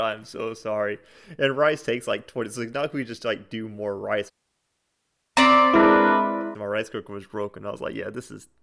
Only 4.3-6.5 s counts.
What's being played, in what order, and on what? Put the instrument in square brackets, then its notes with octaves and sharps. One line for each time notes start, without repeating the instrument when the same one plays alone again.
[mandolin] C4 D5 [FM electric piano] A#5 A6 B6
[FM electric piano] G#3 E4 [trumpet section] D4 A#4 B4